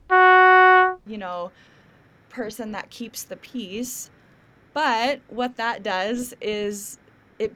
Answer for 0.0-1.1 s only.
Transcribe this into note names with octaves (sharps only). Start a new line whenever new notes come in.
F#4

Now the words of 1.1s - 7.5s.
you know, person that keeps the peace. But what that does is it